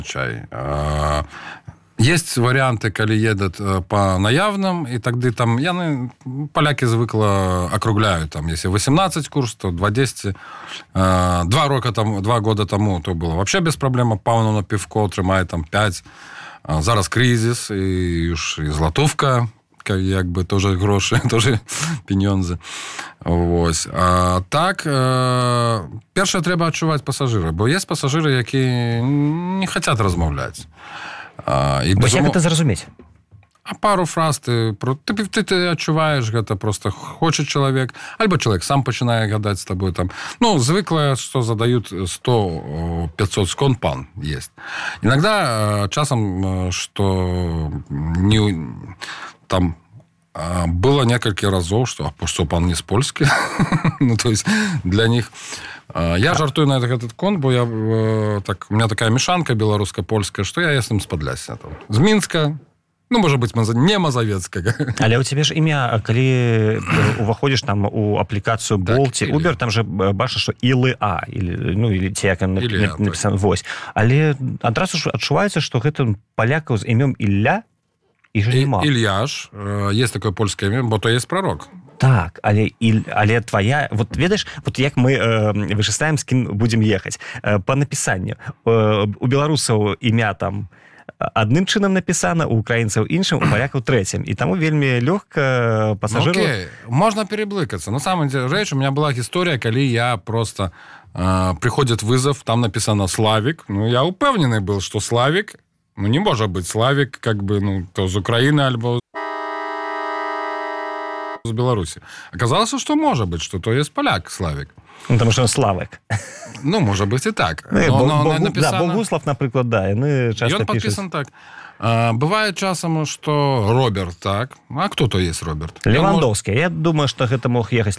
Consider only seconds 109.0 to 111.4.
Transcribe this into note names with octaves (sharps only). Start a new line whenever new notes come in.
D#4 G4 G#4 D#5 E5 B5